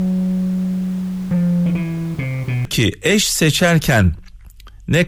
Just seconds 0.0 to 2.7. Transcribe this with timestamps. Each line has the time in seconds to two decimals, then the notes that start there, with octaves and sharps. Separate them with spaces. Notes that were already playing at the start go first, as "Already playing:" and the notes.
Already playing: F#3
1.31 F3
1.66 D#3
1.75 E3
2.19 C3
2.48 B2